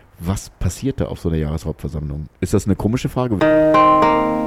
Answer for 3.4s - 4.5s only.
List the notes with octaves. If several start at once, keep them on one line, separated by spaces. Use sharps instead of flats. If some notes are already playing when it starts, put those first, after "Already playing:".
D#3
C4
A#3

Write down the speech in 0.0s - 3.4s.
Was passiert da auf so einer Jahreshauptversammlung? Ist das eine komische Frage?